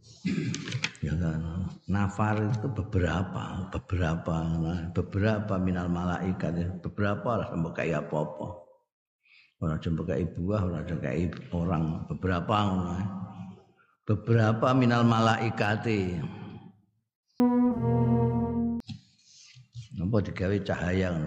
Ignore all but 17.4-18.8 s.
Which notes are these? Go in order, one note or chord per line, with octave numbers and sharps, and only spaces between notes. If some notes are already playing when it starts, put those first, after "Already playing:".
Already playing: B3
E2 B2 A#3